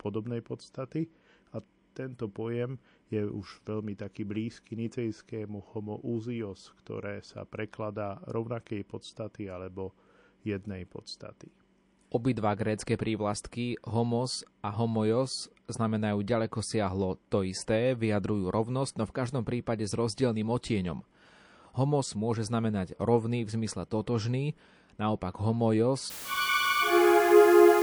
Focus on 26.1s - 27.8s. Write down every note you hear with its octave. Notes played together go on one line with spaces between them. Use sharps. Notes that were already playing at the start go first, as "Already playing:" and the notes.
C#6 D6 F#6
F4 G#4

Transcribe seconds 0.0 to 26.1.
podobnej podstaty, tento pojem je už veľmi taký blízky nicejskému homoúzios, ktoré sa prekladá rovnakej podstaty alebo jednej podstaty. Obidva grécké prívlastky homos a homojos znamenajú ďaleko siahlo to isté, vyjadrujú rovnosť, no v každom prípade s rozdielným otieňom. Homos môže znamenať rovný v zmysle totožný, Naopak homojos